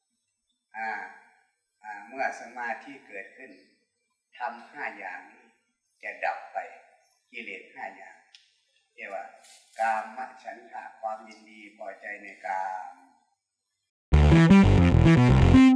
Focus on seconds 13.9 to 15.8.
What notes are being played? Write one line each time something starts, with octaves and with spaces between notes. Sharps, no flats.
D2
E3
G3
G1
F2
E1
E3
B2
C2
F1
C4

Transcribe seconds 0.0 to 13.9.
อ่าอ่าเมื่อสมาธิเกิดขึ้นทำห้าอย่างจะดับไปกิเลสห้าอย่างเรียกว่ากามฉันทะความยินดีพอใจในกาม